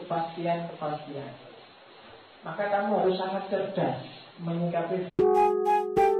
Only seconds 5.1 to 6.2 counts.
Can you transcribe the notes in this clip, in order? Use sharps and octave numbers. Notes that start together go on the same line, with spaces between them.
F#4 G#4
G#5
G#5
G4 A4 G5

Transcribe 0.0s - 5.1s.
kepastian-kepastian. Maka kamu harus sangat cerdas menyikapi